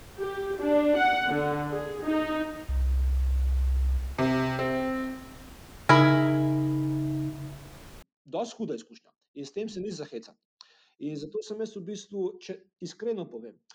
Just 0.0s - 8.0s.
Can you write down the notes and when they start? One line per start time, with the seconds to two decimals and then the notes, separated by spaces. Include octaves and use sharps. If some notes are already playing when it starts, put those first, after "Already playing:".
0.19 G4
0.60 D4
0.97 F#5
1.28 D3
1.72 G#4
2.04 D#4
2.69 C2
4.19 C3
4.59 C4
5.89 C#3 D#4 E4 G#4 A#4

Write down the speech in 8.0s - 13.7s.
dost huda izkušnja. In s tem se ni zahecati. In zato sem jaz v bistvu, če iskreno povem,